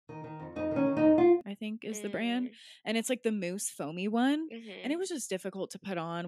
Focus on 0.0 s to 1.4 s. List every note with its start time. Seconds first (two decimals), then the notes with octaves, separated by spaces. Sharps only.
0.09 D#3
0.24 D#3
0.40 F2
0.56 F2 D#4
0.71 D#3 C#4
0.86 D#3
0.97 D#4
1.02 F2
1.18 F4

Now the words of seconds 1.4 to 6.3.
I think is the brand. And it's like the mousse foamy one. Mhm. And it was just difficult to put on,